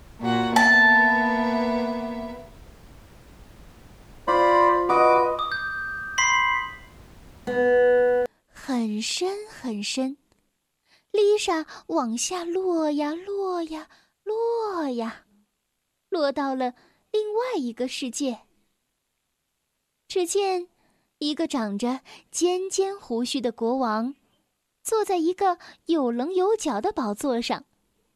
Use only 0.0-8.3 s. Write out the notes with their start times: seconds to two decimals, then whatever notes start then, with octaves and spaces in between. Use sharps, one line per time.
0.21 A#2 F#4 F#5
0.56 A#3 B3 E5 A5
4.28 F4 C5 D5 B5
4.89 F#4 B4 D#5 D6
5.39 D6 D#6
5.52 G6
6.18 B5 C6 B6 C7 F#7
7.47 B3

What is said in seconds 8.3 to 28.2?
很深很深，丽莎往下落呀落呀落呀，落到了另外一个世界。只见一个长着尖尖胡须的国王。坐在一个有棱有角的宝座上，